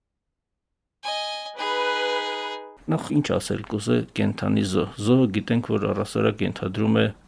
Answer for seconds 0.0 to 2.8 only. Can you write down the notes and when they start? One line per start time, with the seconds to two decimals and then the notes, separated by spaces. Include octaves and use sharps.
1.03 D#5 G#5
1.58 D#4 G#4 B4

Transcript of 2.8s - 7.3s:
Նախ ինչ ասել կուզե կենթանի զոհ։ Զոհը գիտենք, որ առասարակ ենթադրում է